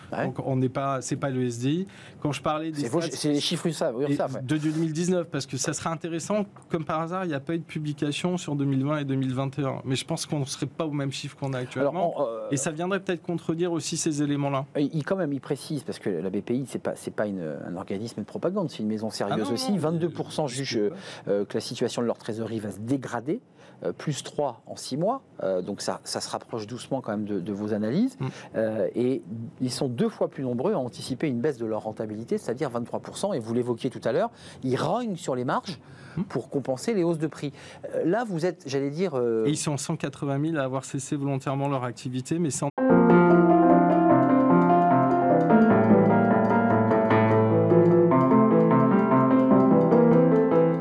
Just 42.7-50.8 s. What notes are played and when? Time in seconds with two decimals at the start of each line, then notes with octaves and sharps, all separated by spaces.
42.78 C4
42.89 F3 A#3
43.09 F3 F4
43.30 F3 E4
43.49 E4 F4
43.62 C4
43.70 F3 D4
43.90 E4 F4
44.09 C3 D4
44.29 C4
44.50 F3
44.69 F4
44.90 C3
45.10 F4
45.22 C4
45.30 E3 D4
45.50 A3 A#3
45.70 A2 G3
45.90 E3 G3
46.10 A#3
46.30 A2
46.50 A#3
46.70 A2
46.91 A2
47.10 A2
47.30 A2
47.51 E3
47.70 E3 F3
47.91 E3
48.11 C3
48.31 C3 A3
48.51 E3
48.70 C3
48.91 G3
49.11 C3
49.31 C4
49.51 C3 G3
49.71 E3 G3
49.91 E3 A#3
50.11 E3 C4
50.31 A3
50.51 E3